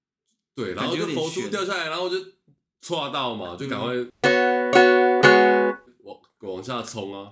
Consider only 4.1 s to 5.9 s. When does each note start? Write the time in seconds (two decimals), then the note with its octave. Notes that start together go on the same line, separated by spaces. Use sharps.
4.24 B3 F#4 C#5
4.73 B3 F#4 C#5
5.23 G#3 B3 F#4 C#5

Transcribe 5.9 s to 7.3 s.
往往下冲啊！